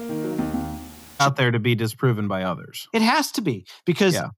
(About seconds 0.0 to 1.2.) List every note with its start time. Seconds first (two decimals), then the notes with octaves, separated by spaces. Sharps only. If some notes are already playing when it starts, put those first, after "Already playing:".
Already playing: A#3
0.09 D#3
0.24 F#3
0.38 D#2
0.54 D#2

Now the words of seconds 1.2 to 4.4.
out there to be disproven by others. It has to be because Yeah.